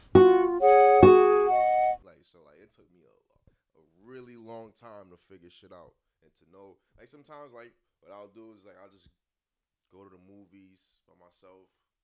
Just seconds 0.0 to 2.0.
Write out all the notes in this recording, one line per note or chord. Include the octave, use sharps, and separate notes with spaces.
F4 F#4
G#4 C#5 F#5
F#4 G#4
D#5 F#5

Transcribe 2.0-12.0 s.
Like so, like it took me a, a really long time to figure shit out and to know. Like sometimes, like what I'll do is like I'll just go to the movies by myself.